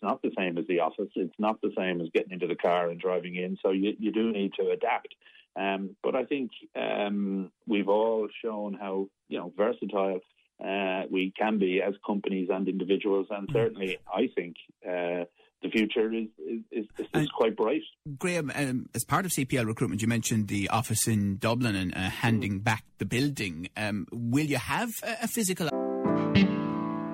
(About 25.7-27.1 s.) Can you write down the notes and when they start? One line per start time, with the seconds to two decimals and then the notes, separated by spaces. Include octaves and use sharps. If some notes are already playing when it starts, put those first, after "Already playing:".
Already playing: G3 C4 E4
26.04 A2 E3 A3 D4
26.35 G3